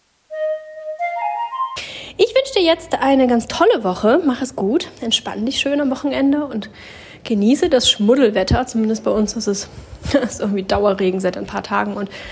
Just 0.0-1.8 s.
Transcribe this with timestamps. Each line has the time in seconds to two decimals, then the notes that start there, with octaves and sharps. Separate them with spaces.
0.31 D#5
0.76 D#5
0.99 F5
1.16 A#5
1.22 G#5
1.36 A#5
1.52 C6